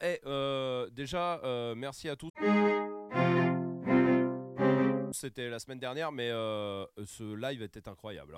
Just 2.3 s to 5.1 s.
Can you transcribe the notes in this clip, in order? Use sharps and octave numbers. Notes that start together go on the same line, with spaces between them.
G#3 D#4 G#4
C3 F3 C4 F4
C3 G3 C4 F4
C#3 G#3 C4 G4